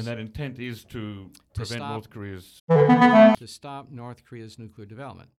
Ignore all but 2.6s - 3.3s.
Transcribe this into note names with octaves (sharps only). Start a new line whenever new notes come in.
E3
D3
B3
B3
A3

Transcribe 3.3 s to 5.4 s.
To stop North Korea's nuclear development.